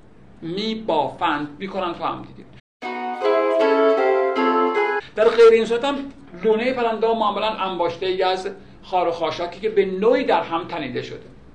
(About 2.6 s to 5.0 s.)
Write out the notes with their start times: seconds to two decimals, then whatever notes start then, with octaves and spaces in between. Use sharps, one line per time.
2.82 B3 D#4 F#4
3.21 E4 G#4 C5 D#5
3.59 C#4 E4 A4 C#5
3.97 G4 C5 F5
4.36 C4 F4 A4 C#5
4.75 G#4 B4 E5 G#5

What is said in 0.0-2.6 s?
می بافند می‌کنن تو هم دیدید.